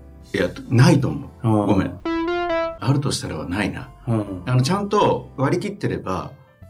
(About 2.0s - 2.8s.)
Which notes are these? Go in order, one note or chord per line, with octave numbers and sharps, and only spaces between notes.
E4
F4
E4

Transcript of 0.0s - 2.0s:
いや、ないと思う。ごめん。。